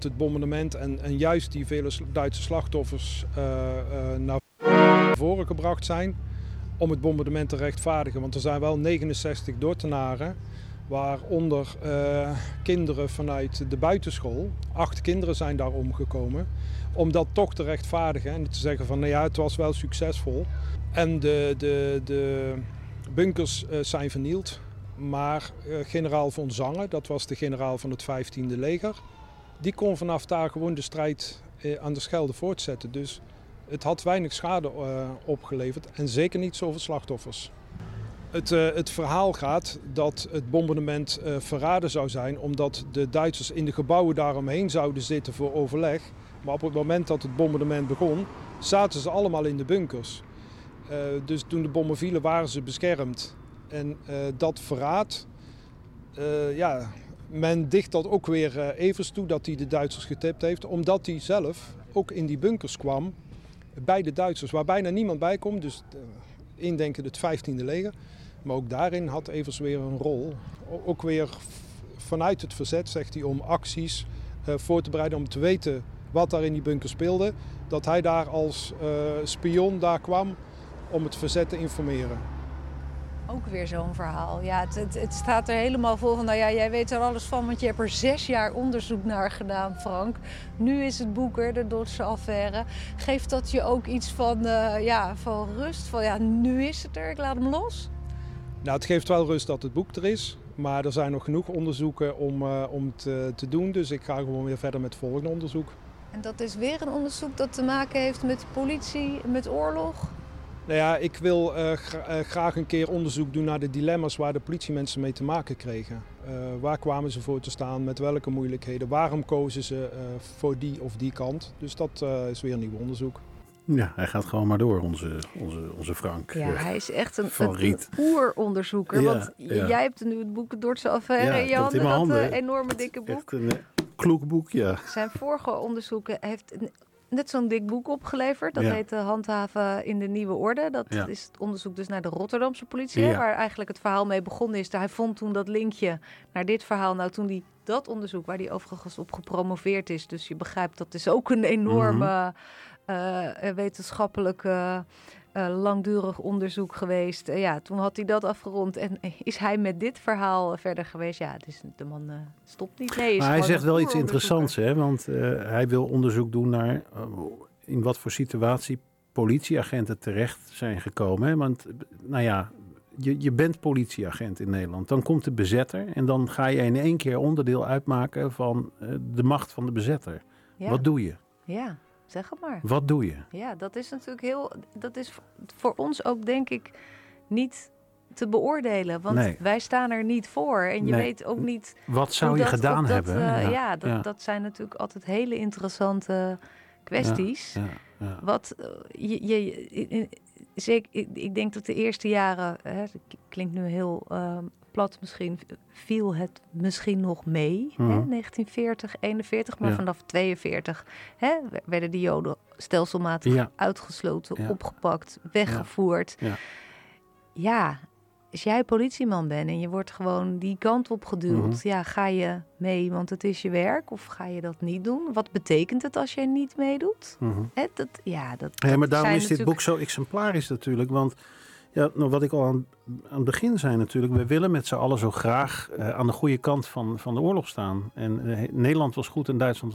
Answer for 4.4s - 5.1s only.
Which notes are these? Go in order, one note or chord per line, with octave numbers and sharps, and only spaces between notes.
D#3 F#3 A#3 D#4 A#4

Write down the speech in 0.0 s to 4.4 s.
het bombardement en, en juist die vele Duitse slachtoffers naar